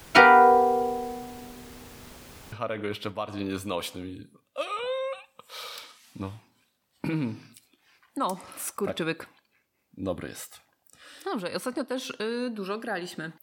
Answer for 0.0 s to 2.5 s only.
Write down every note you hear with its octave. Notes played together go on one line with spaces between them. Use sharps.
B3 G4 A#4 B4 F5 F#5